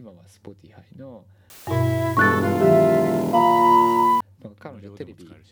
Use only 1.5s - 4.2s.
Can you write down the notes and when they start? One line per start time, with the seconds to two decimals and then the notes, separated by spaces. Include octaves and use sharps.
1.67 G2 B2 E4
2.17 E1 G2 A4 C#6 F#6 A6
2.41 F4
2.61 D#3 F#3 G4 E5
3.33 A#2 F5 A#5 B5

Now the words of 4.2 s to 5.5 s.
なん。か彼女テレビ